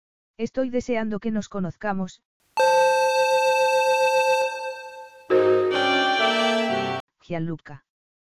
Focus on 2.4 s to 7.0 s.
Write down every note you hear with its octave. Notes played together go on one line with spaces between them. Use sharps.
C5 A5
G#2 D#4 F#4 A#4 C5
C#4 D4 D5 G5
A#3 A4 E5
G2 C3 F#4 G4